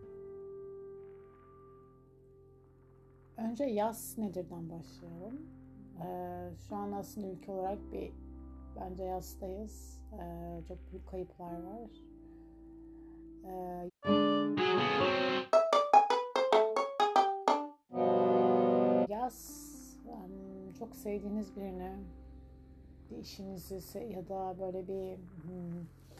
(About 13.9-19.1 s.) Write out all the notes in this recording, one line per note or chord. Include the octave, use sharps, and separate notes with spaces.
D3 G#3 D4 D5
F#3 G#4
C#3 B3 A4
F#3 C4 C#5
E5
D5
G#5
B4
C5
A3
C#5
G#4
G4
D4
G2 B2 F3 F#3 B3